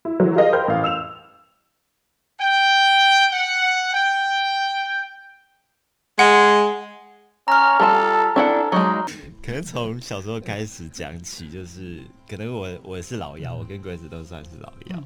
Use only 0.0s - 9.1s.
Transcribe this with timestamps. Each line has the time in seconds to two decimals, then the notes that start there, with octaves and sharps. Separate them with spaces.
0.05 E4
0.20 D3 E3 F#3
0.36 F4 G4 G#4 A#4 D#5 F5
0.52 A#4 C5 G5 B5 F6 G6
0.68 A1 F5
0.84 E6 E7 F7
2.40 G5
3.32 F#5
3.93 G5
6.19 G#3 F#5
7.48 C#4 A#5 F6
7.80 G3 F4 A4 A5
8.36 D4 E4 A4 F#5
8.72 F#3 G#3 D#4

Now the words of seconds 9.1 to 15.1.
可能从小时候开始讲起，就是可能我我是老幺，嗯、我跟 Grace 都算是老幺。